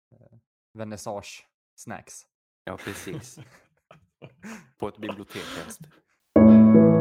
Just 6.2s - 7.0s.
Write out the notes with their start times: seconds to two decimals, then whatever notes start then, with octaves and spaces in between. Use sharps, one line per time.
6.36 A2 C#5
6.74 E3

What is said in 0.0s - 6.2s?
Eh, Vernissage snacks. Ja, precis. På ett bibliotek helst.